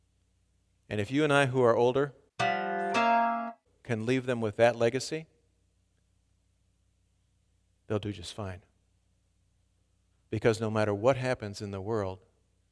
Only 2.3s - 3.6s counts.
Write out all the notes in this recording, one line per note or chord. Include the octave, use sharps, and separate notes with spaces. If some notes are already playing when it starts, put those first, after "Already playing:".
F3 G3 F#5
A#3 C#4 E5 F5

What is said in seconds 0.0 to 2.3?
And if you and I, who are older,